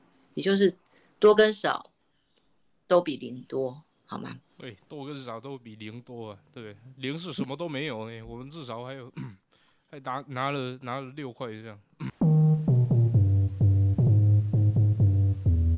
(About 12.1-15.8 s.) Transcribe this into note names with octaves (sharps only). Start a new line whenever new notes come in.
D#3
B2
A#2
G2
G2
A#2
G#2
G#2
G#2
G2
E2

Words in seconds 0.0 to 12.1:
也就是多跟少都比零多，好吗？对，多跟少都比零多啊。对，零是什么都没有呢？我们至少还有还拿拿了拿了六块这样。